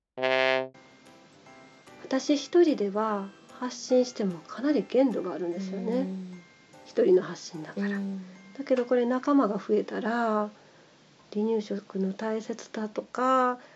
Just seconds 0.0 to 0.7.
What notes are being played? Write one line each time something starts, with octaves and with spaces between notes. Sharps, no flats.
C3